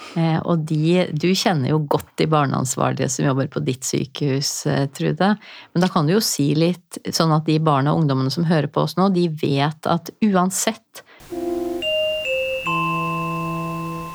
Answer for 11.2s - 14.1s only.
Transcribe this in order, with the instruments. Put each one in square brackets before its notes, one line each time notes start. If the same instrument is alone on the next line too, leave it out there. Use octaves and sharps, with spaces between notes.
[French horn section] C4 E4 F4
[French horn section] D#5 [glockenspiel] F7
[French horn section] C5 [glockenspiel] E7
[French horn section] E3 [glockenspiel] A5 C6 E7